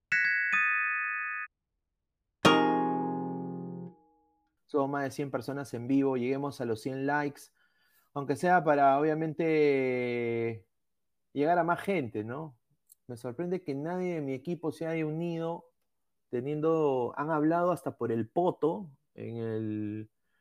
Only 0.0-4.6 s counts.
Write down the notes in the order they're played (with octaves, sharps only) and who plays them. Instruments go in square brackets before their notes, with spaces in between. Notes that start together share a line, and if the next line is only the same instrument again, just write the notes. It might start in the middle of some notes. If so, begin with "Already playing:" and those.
[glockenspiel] F#6 G#6 A#6 B6 C#7 E7
G#6
D#6 A6 D#7
[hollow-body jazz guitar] C3 F3 G#3 [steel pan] D#4 [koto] A#4 D#5 [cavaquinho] G#5 C#6